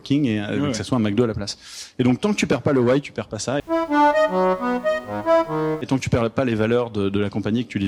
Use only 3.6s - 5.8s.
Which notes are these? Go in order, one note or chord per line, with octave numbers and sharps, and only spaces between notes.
E4
D4
D#5
F#3
B3
D#5
G#2
E4
D#3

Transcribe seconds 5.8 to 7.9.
Et tant que tu perds pas les valeurs de, de la compagnie, que tu les